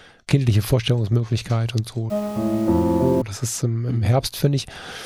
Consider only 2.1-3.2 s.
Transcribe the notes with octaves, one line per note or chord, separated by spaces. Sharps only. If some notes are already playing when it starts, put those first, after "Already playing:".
Already playing: G#3 D#5
A2
F2
C3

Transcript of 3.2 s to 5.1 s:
Das ist im, im Herbst, finde ich,